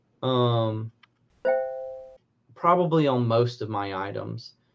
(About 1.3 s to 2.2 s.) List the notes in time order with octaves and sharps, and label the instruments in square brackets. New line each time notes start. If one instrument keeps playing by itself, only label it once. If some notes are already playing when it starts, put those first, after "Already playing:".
[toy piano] C5 E5 G5